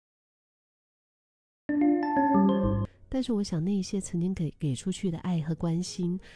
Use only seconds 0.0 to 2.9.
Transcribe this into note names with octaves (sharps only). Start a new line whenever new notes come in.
D4
F4
A5
C#4
G3
C5
G#1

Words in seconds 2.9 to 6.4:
但是我想，那些曾经给给出去的爱和关心，